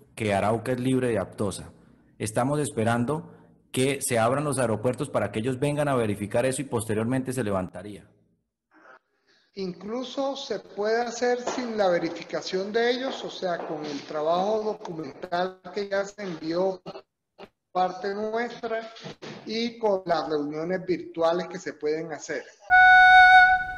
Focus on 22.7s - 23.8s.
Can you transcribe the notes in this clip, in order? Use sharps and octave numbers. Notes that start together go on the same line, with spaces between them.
F#5